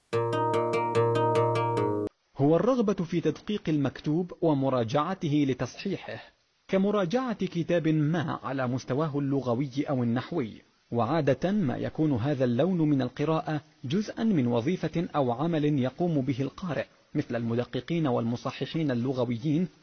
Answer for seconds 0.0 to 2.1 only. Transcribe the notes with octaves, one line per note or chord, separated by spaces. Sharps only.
A#2
D#4
A#2
A#3
A#2
D#4
A#2
A#3
G#2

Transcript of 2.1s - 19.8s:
هو الرغبة في تدقيق المكتوب ومراجعته لتصحيحه كمراجعة كتاب ما على مستواه اللغوي أو النحوي. وعادة ما يكون هذا اللون من القراءة جزءا من وظيفة أو عمل يقوم به القارئ مثل المدققين والمصححين اللغويين